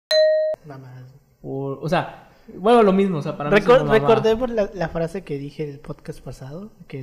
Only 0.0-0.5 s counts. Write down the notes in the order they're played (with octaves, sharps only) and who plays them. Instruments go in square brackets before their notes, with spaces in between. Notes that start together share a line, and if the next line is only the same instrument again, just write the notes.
[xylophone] D#5